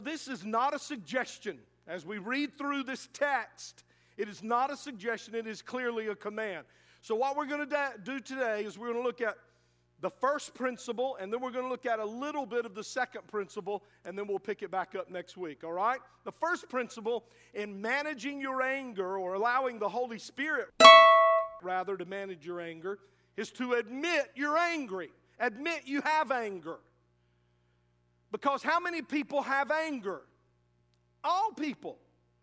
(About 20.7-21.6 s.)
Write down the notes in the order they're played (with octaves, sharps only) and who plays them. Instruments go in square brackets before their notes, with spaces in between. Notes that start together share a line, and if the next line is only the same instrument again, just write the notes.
[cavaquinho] E5 C#6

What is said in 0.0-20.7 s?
this is not a suggestion. As we read through this text, it is not a suggestion, it is clearly a command. So, what we're going to do today is we're going to look at the first principle, and then we're going to look at a little bit of the second principle, and then we'll pick it back up next week, all right? The first principle in managing your anger, or allowing the Holy Spirit